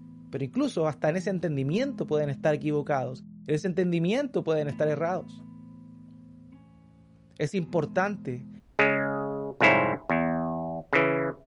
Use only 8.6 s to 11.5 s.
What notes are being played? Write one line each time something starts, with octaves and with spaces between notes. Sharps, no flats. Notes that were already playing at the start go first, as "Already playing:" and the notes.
C#3 G#3
C2 F2 G#2 E4 C5 C#5
E2
C#3 E3